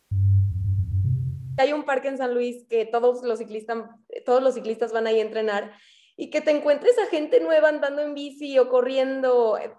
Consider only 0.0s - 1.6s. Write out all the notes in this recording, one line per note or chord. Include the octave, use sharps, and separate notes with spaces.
G2
F2
G2
F2
G2
C3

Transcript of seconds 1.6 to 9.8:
hay un parque en San Luis que todos los ciclistas, todos los ciclistas van ahí a entrenar, y que te encuentres a gente nueva andando en bici o corriendo,